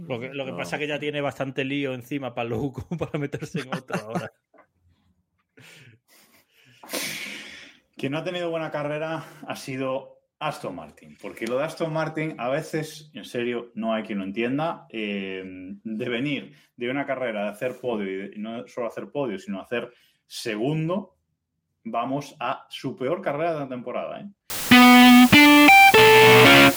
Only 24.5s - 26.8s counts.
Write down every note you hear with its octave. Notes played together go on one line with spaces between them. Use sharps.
B3
D4
G5
B2 A4
C#4 F4